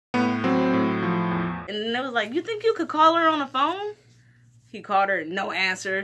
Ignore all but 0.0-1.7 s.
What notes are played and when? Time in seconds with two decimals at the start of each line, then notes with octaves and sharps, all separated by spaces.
0.14 A2 B3
0.44 F#3 C4
0.73 A2
1.03 F3
1.31 E2